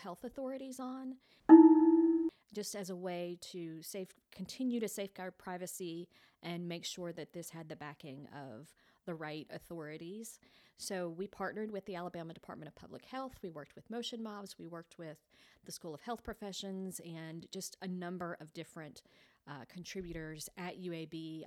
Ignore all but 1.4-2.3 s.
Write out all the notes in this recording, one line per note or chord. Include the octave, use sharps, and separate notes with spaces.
D#4 E4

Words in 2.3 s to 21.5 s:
just as a way to safe, continue to safeguard privacy and make sure that this had the backing of the right authorities. So we partnered with the Alabama Department of Public Health. We worked with Motion Mobs. We worked with the School of Health Professions and just a number of different uh, contributors at UAB.